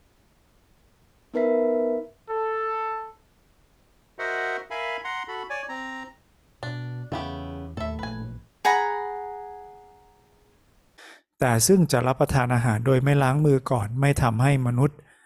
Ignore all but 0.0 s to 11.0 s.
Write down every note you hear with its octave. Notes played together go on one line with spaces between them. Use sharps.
B3 D#4 A#4 B4 E5 B6
A4
F#4 A#4 C5 D#5 E5 F#5
A#4 E5 F5 G#5 B5
F#5 A#5 C6
F#4 A4 B5
C#5 D5 G#5
C4 A#5
B2 D4
E2 C#3 A3 B3 G4
D#2 A2 A4 E5
A1 A#2 B4 G#5
G#4 F#5 A#5 B5